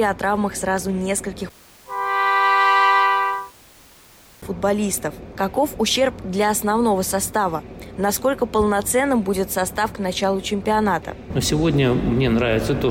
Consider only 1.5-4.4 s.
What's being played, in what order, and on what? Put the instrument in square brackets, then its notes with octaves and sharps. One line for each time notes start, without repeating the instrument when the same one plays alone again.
[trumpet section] G4 B4 B5 C6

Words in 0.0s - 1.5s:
о травмах сразу нескольких